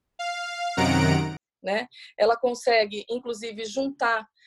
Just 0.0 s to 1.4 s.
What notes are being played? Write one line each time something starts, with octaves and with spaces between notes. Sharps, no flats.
F5
F#2 C3 D#3 F#5 A#5 D7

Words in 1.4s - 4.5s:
Né? Ela consegue, inclusive, juntar